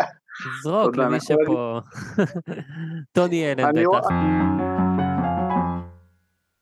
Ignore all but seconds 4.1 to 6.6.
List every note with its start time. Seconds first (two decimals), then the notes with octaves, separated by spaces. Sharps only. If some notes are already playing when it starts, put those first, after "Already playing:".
Already playing: F2 G#5
4.21 D#3
4.40 F#2
4.59 F#3
4.78 F#2
4.98 C#3 F#5
5.18 F2
5.23 F5 G#5
5.37 F#3
5.50 G#5 B5
5.56 F2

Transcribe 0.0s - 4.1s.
זרוק למי שפה. טוני אלן בטח.